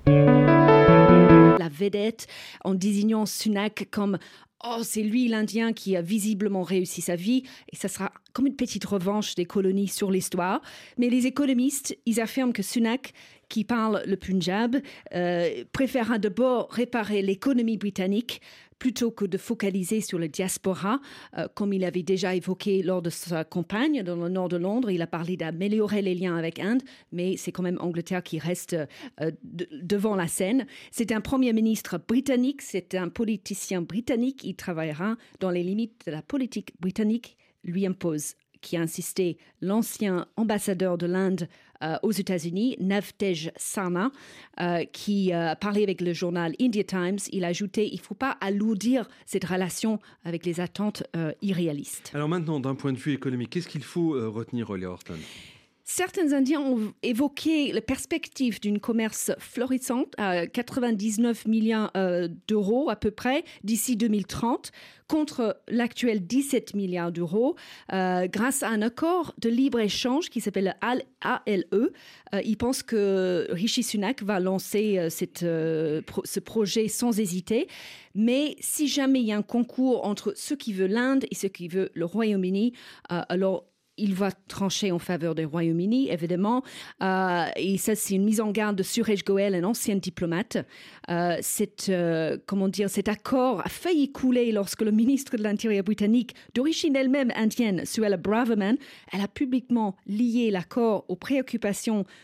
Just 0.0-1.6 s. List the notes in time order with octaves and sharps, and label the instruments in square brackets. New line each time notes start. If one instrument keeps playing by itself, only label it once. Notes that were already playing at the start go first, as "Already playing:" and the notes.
[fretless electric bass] D3 [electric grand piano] C#5
[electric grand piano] B3
E4
A4
[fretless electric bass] E3 [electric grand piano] C#5
[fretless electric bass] F3 [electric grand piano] B3
[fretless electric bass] E3 [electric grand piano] E4